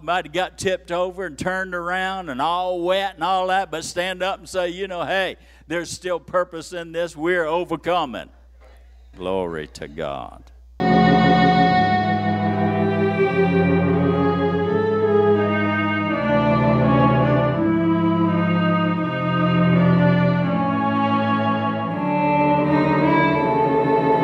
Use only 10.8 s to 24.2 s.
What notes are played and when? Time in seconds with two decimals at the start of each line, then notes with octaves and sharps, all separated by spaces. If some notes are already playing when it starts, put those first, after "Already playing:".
Already playing: D2 C#3 F3 F#4
11.75 G#2 E3
12.48 G4
13.20 F#2 C#3 F3
13.94 G#4
14.66 G#2 E3 A4
15.03 G#4
15.39 D#4
16.11 D2 C3 E3 D4
16.85 C#4
17.21 D4
17.57 G#2 F3 E4
18.30 D#4
19.02 F2 C3 F3 D#4
19.76 D4
20.48 A2 E3 C#4
21.93 D#2 D3 F#3 D4
22.66 D#4
23.03 E4
23.38 D#2 C#3 E3 A4